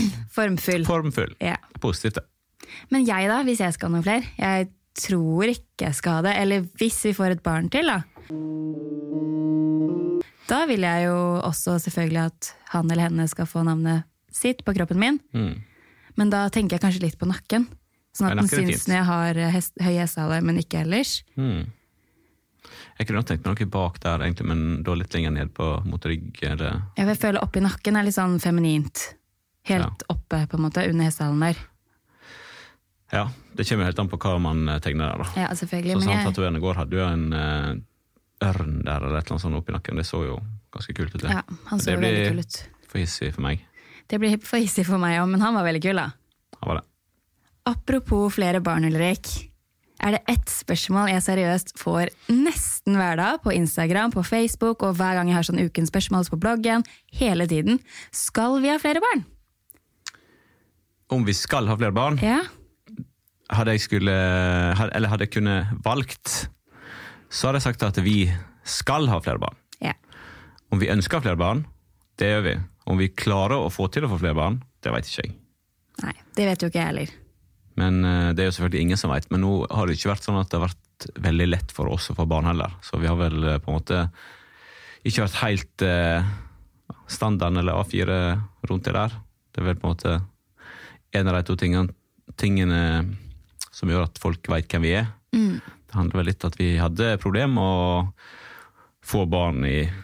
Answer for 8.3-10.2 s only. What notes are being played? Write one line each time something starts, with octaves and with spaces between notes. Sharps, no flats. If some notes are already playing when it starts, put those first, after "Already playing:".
Already playing: D#3
D3
D#3
D#3
F3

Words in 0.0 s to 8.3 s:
Formfull. formfull. Ja. Positivt, det. Men jeg, da, hvis jeg skal ha noen flere? Jeg tror ikke jeg skal ha det. Eller hvis vi får et barn til, da.